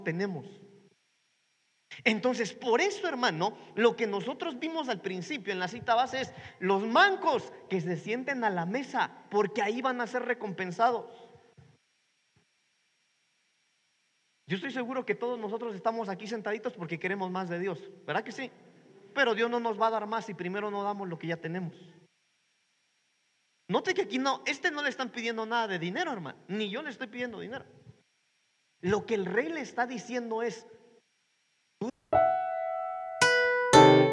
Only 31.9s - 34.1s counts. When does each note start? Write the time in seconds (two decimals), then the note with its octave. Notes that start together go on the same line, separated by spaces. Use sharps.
32.13 E5 F#5
33.21 B4
33.73 C3 D#3 A4 C#5 A5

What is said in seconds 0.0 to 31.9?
tenemos. Entonces, por eso, hermano, lo que nosotros vimos al principio en la cita base es los mancos que se sienten a la mesa, porque ahí van a ser recompensados. Yo estoy seguro que todos nosotros estamos aquí sentaditos porque queremos más de Dios, ¿verdad que sí? Pero Dios no nos va a dar más si primero no damos lo que ya tenemos. Note que aquí no, este no le están pidiendo nada de dinero, hermano, ni yo le estoy pidiendo dinero. Lo que el rey le está diciendo es, tú